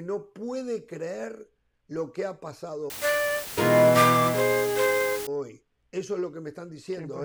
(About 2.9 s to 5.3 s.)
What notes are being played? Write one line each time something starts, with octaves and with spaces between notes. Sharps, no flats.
D5
B2 E3 G#3 D#4 F4 A#4
D#4 D6
G#4 C5
C5